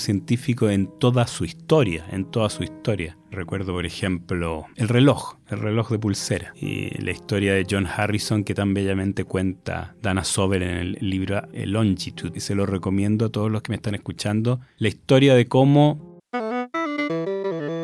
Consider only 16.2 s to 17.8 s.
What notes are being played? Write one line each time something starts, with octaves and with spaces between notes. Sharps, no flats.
B3
A3
B3
E4
D4
D4
E3
G3
G3
E3
D3
E3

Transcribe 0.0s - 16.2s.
científico en toda su historia, en toda su historia. Recuerdo, por ejemplo, el reloj, el reloj de pulsera, y la historia de John Harrison que tan bellamente cuenta Dana Sober en el libro Longitude, y se lo recomiendo a todos los que me están escuchando, la historia de cómo